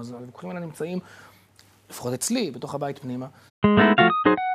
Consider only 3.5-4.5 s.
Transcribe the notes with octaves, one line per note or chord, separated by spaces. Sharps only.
G#3
G#3 A3 B3 D#4 E4
F3 A3 F4 F#4 F5
D#6
F#3 D#4 G#4 C5
F#5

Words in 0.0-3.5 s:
אז הוויכוחים האלה נמצאים, לפחות אצלי, בתוך הבית פנימה,